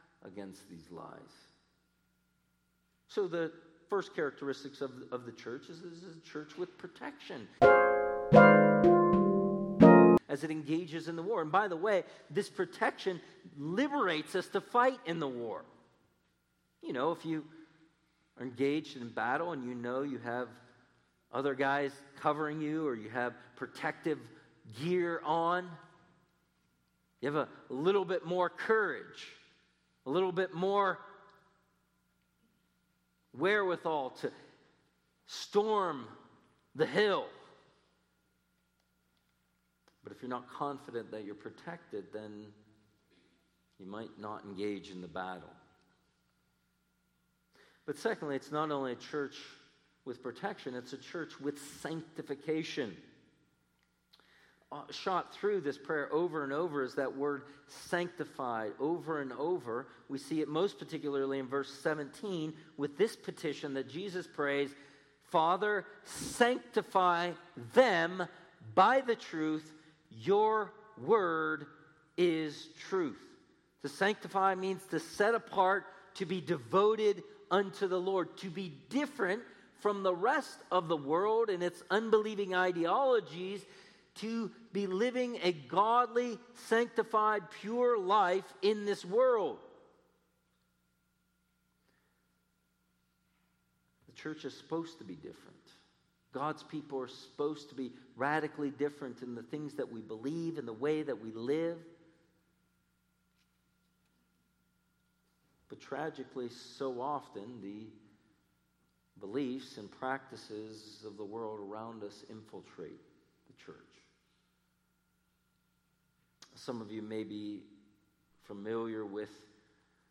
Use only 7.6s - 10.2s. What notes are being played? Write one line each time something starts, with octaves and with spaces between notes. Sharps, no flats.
G#4 C5 C#5 F5
D#3 G#3 B4 C5 D5 F5
F4
G3
F3 A3 C#4 F4 A#4 D#5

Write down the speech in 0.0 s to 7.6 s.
against these lies. So, the first characteristics of, of the church is this is a church with protection